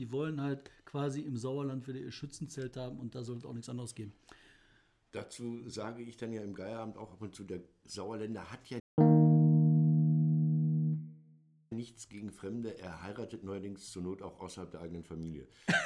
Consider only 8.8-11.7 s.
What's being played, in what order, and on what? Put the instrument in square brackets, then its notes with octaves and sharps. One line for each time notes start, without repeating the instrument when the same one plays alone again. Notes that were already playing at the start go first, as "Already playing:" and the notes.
[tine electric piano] D#3 A#3